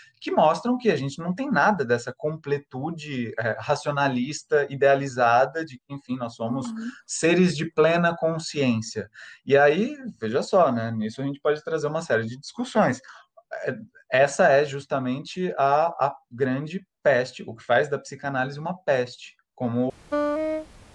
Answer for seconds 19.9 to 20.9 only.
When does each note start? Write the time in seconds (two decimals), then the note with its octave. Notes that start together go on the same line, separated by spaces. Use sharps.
20.12 D4
20.36 D#4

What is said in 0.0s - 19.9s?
que mostram que a gente não tem nada dessa completude é, racionalista, idealizada, de que, enfim, nós somos uhum. seres de plena consciência. E aí, veja só, né? Nisso a gente pode trazer uma série de discussões essa é justamente a, a grande peste, o que faz da psicanálise uma peste, como